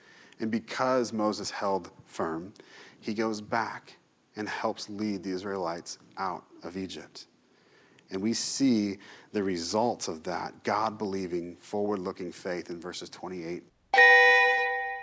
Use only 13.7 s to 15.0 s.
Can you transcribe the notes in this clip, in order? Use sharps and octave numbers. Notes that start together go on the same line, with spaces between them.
B4 G5 A#6